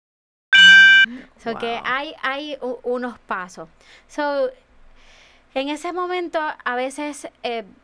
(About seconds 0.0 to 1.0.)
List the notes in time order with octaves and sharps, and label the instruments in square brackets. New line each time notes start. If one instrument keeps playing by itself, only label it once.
[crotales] G6 D7 F#7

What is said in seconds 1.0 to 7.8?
So que hay, hay unos pasos. So, en ese momento, a veces, eh,